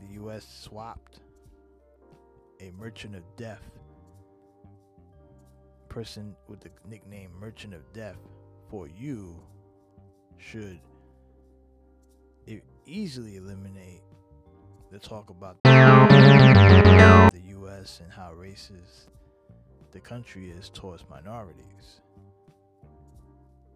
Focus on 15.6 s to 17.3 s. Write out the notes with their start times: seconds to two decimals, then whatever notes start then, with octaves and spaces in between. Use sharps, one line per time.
15.65 C3 A3
15.87 G#3
16.10 C#3 G3
16.20 C3
16.25 C#3
16.39 C3
16.54 G2 G3
16.69 F#2 G#3
16.85 F#2 G#3
16.99 A3